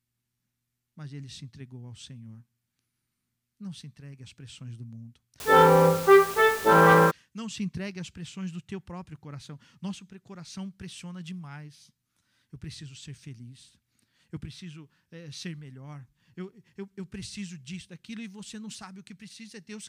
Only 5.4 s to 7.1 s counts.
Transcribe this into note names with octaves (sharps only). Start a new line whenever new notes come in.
G2 E3 G3 C4 A4
G4
A4
A2 E3 G3 C4 A4
G4